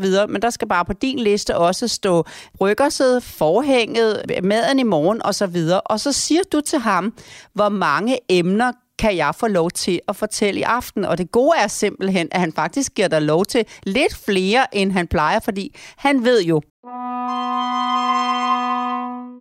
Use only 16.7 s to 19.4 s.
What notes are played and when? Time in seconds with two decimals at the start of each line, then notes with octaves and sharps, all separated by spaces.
16.85 B3
17.27 C6